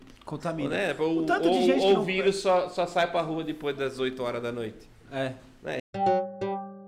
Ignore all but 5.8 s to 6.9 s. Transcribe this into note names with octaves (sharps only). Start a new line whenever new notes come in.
G3
F#3
G3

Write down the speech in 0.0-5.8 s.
Contamina. Né? O, O tanto de ou- gente ou não- o vírus só, só sai pra rua depois das 8 horas da noite. É. Né?